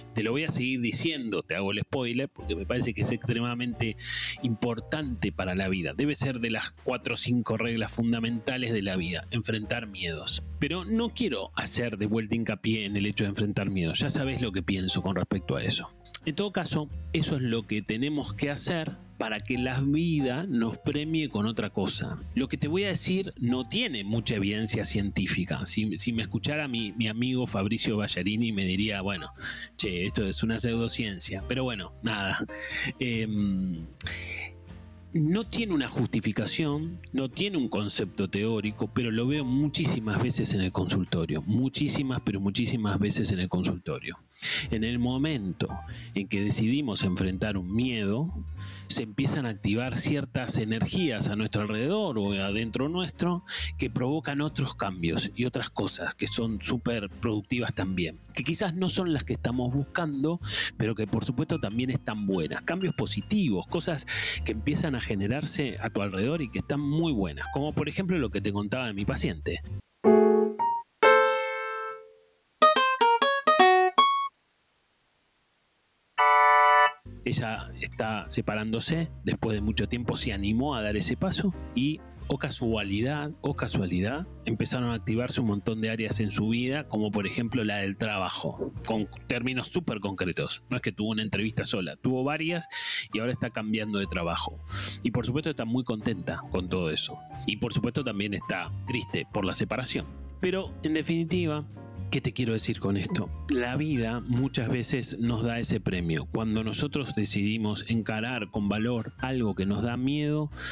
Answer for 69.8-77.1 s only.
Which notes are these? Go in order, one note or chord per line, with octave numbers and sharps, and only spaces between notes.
A3 F#4 G#4
A#5
A4 C5
D#5
C5
A#4
C#5
D#5
F#4
C#6
A4 D5 F#5 A5 B5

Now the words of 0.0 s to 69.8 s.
te lo voy a seguir diciendo, te hago el spoiler, porque me parece que es extremadamente importante para la vida. Debe ser de las 4 o 5 reglas fundamentales de la vida, enfrentar miedos. Pero no quiero hacer de vuelta hincapié en el hecho de enfrentar miedos, ya sabes lo que pienso con respecto a eso. En todo caso, eso es lo que tenemos que hacer para que la vida nos premie con otra cosa. Lo que te voy a decir no tiene mucha evidencia científica. Si, me escuchara mi, mi, amigo Fabricio Ballarini me diría, bueno, che, esto es una pseudociencia. Pero bueno, nada. Em, no tiene una justificación, no tiene un concepto teórico, pero lo veo muchísimas veces en el consultorio, muchísimas, pero muchísimas veces en el consultorio. En el momento en que decidimos enfrentar un miedo, se empiezan a activar ciertas energías a nuestro alrededor o adentro nuestro que provocan otros cambios y otras cosas que son súper productivas también, que quizás no son las que estamos buscando, pero que por supuesto también están buenas. Cambios positivos, cosas que empiezan a generarse a tu alrededor y que están muy buenas, como por ejemplo lo que te contaba de mi paciente.